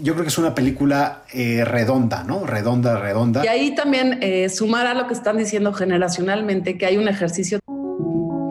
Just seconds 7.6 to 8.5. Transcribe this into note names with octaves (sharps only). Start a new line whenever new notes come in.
C#4
F#4
E3
E3
C#4